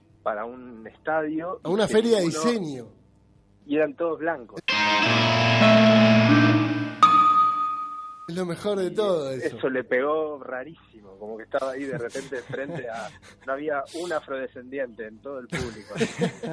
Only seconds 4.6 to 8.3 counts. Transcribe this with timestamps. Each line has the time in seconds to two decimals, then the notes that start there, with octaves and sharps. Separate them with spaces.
4.70 D#4 C5
5.03 A#2 E4
5.61 A3 D#5 E5
6.29 D4 D#4
7.03 D#6